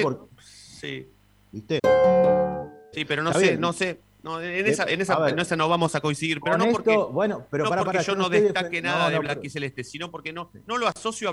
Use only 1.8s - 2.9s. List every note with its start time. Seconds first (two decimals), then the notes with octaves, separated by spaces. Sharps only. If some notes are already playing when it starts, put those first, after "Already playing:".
1.84 D2 C5
2.04 F#3
2.24 D2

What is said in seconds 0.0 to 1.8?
por- Sí, ¿viste?